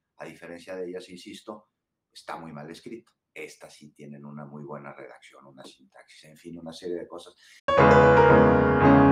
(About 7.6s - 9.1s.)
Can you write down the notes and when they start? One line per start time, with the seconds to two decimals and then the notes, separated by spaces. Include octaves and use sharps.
7.68 C#5
7.77 E2 C#3 G#3 C#4 B4
7.91 B4
8.03 B4
8.17 A#4
8.30 E2 C#3 G#3 C#4
8.80 E2 C#3 G#3 C#4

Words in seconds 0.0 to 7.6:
a diferencia de ellas, insisto, está muy mal escrito. Estas sí tienen una muy buena redacción, una sintaxis, en fin, una serie de cosas.